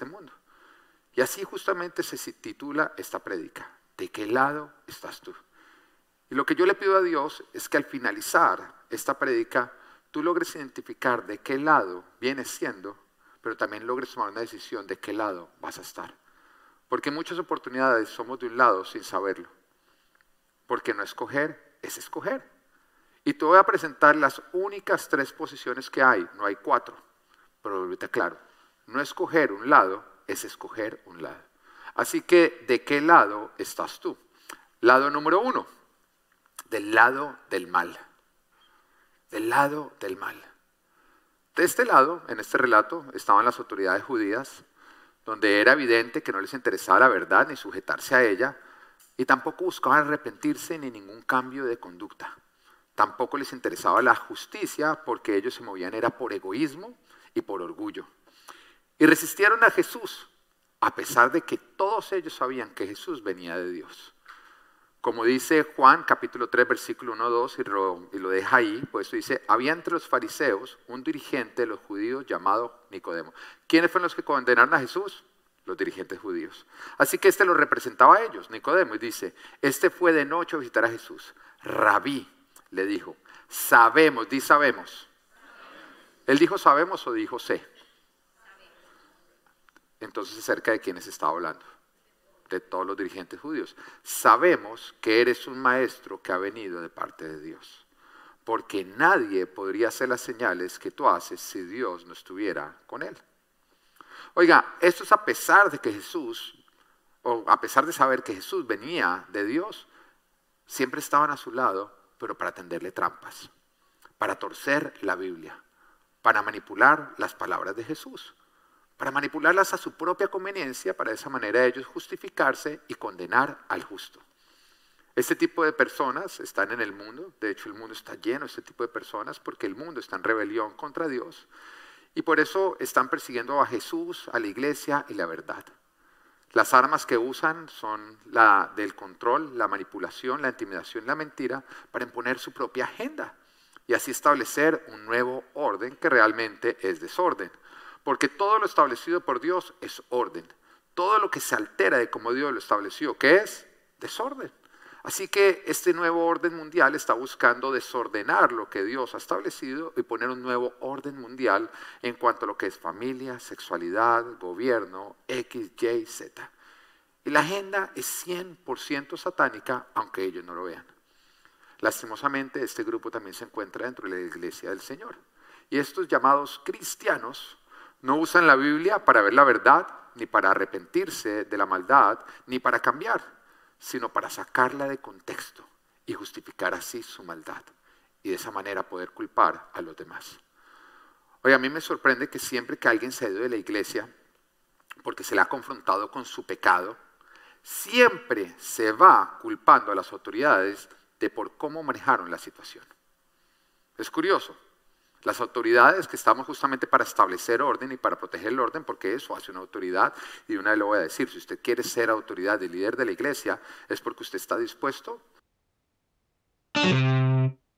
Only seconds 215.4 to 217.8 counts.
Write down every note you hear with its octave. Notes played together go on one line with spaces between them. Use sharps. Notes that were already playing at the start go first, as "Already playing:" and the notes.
D4
F#3
C3